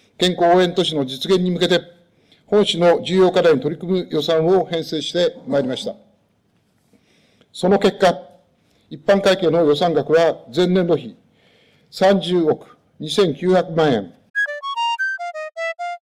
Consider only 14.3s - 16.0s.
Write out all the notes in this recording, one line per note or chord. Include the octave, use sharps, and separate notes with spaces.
G#6
D5
C#6
A#5
G6
F5
D#5
E5
F5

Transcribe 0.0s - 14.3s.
健康応援都市の実現に向けて、本市の重要課題に取り組む予算を編成してまいりました。その結果、一般会計の予算額は前年度比 30億2900万円、